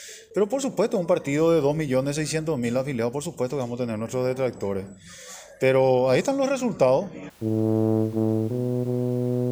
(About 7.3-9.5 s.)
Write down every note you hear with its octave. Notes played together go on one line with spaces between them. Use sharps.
A2
A2
B2
B2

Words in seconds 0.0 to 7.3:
Pero por supuesto, un partido de 2.600.000 afiliados, por supuesto que vamos a tener nuestros detractores. Pero ahí están los resultados,